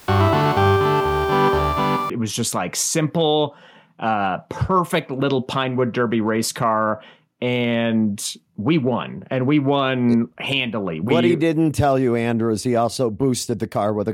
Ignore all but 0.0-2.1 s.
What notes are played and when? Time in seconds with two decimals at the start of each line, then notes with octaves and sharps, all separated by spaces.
0.08 G2 F#4
0.20 E4
0.33 D3 A3 F#4
0.45 F#4
0.57 G2 G4
0.81 D3 A3
1.05 D2
1.29 D3 G3 B3
1.53 D2 D5
1.77 D3 G3 B3